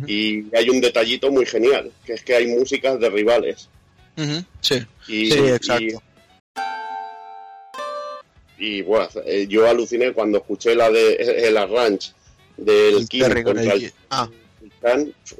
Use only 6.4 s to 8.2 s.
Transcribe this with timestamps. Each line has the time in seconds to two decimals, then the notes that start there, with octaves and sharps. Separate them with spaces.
6.56 A4 F5 G5
7.74 C5 D5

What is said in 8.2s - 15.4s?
Y, bueno, eh, yo aluciné cuando escuché la de el arrange del El King contra el Ah, Khan,